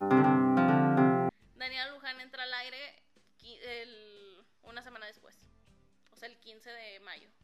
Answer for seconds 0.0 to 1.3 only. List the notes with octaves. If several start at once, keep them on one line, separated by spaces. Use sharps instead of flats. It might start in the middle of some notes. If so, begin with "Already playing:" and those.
Already playing: G2
C3
D3
C3
F3
D3
C3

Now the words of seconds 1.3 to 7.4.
Daniela Luján entra al aire el- una semana después. O sea, el 15 de mayo.